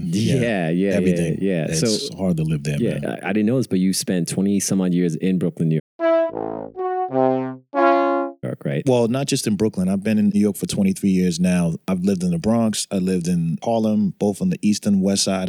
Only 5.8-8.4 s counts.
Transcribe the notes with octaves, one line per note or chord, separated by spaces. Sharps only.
E4
A1
F#4
C3
C#4 F4